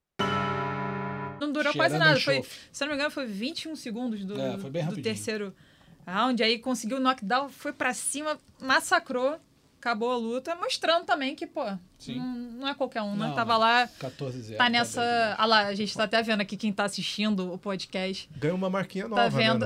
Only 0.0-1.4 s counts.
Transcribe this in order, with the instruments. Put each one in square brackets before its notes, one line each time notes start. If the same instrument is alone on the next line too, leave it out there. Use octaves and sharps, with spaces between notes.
[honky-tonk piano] F#1 G2 E6 F#7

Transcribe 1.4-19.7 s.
Não durou quase Cheirando nada. Foi, se não me engano, foi 21 segundos do, É, do terceiro round. Aí conseguiu o knockdown, foi pra cima, massacrou. Acabou a luta, mostrando também que, pô, não, não é qualquer um, né? Não, Tava lá, 14-0. tá nessa. Ah lá, a gente tá até vendo aqui quem tá assistindo o podcast. Ganhou uma marquinha nova, Tá vendo?